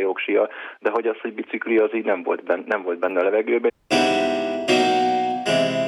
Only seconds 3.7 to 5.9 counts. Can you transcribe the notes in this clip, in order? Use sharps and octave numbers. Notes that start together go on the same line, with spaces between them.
G#2 E3 G3 B3 D4
B2 F#3 A#3 D#4
C3 E3 G#3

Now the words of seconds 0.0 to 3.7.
jogsia, de hogy az, hogy bicikli, az így nem volt benne, nem volt benne a levegőben,